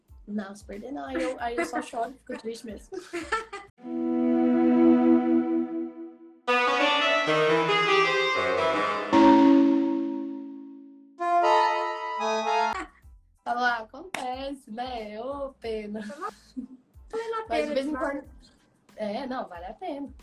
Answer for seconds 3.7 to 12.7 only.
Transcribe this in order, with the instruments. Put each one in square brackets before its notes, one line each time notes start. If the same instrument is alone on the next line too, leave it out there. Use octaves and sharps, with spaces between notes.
[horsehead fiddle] B3 E4
[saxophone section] B3
C#4
D4
E5
D#3
E3
G#4
G4
C5
F#2
E3
G#2
[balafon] A3 C#4 E4 C#5 A#5
[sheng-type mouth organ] F4
A4 D#5 A#5 B5
B5
B5
A3 G#5 D#6
A4 F5 G#5 A#5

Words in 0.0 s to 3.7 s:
Não, se perder não. Aí eu, aí eu só choro, fico triste mesmo.